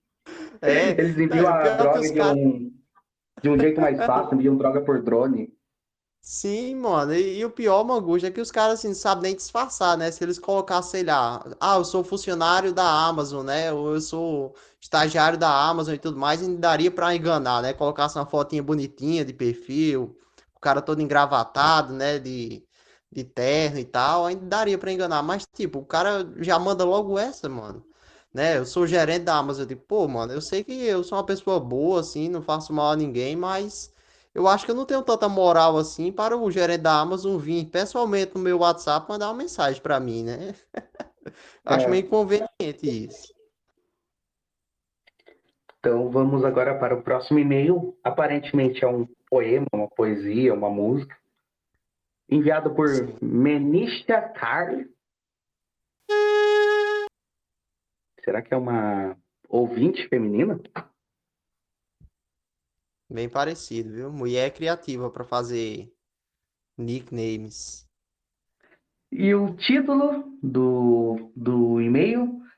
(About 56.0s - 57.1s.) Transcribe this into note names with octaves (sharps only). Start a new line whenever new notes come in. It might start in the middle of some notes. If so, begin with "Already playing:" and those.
G#4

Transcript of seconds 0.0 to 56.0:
é. Eles enviam e a é que droga de um, de um jeito mais fácil, enviam droga por drone. Sim, mano, e, e o pior, Mangusta, é que os caras assim, não sabem nem disfarçar, né? Se eles colocassem, sei lá, ah, eu sou funcionário da Amazon, né? Ou eu sou estagiário da Amazon e tudo mais, ainda daria pra enganar, né? Colocasse uma fotinha bonitinha de perfil, o cara todo engravatado, né? De, de terno e tal, ainda daria pra enganar. Mas, tipo, o cara já manda logo essa, mano. Né? Eu sou gerente da Amazon, eu digo, pô, mano, eu sei que eu sou uma pessoa boa, assim, não faço mal a ninguém, mas. Eu acho que eu não tenho tanta moral assim para o gerente da Amazon vir pessoalmente no meu WhatsApp mandar uma mensagem para mim, né? Acho É, meio inconveniente isso. então vamos agora para o próximo e-mail. Aparentemente é um poema, uma poesia, uma música. Enviado por Menisha Carl.